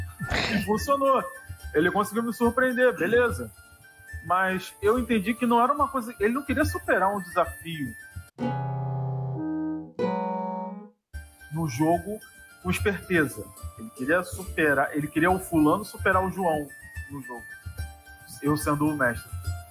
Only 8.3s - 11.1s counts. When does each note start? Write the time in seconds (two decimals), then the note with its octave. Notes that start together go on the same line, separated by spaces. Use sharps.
8.38 E2 C3 B3 C#4
9.36 D#4
9.99 F#3 G#3 B4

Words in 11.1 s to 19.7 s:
no jogo com esperteza. Ele queria superar, ele queria o fulano superar o João no jogo. Eu sendo o mestre.